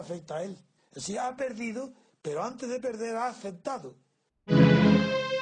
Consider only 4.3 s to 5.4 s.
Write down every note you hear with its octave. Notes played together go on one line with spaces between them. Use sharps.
F2 C#3 E3 G#3 B4
C5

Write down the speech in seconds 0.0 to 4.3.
afecta a él. Es decir, ha perdido, pero antes de perder ha aceptado